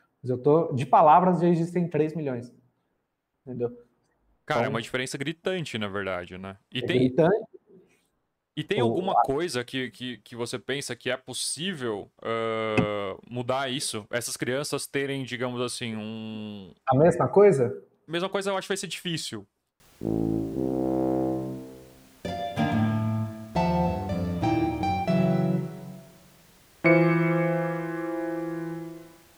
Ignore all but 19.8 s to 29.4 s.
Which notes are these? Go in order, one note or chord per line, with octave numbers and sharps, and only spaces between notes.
A1
C2
D5 F5
D3 D#3 A#3 D4
A2
D#2 F3 C5 E5 F#5 A5
G2
F2 D5
D#2 A#2 D#4 E4 G5
F#2 G5
C#3 E3 F#3 E5
E3 F4 C5 E5 D6 C#7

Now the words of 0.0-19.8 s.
Mas eu tô. De palavras já existem 3 milhões. Entendeu? Cara, é então, é uma diferença gritante, na verdade, né? E é tem, gritante. E tem alguma coisa que, que, que você pensa que é possível uh, mudar isso? Essas crianças terem, digamos assim, um. A mesma coisa? A mesma coisa eu acho que vai ser difícil.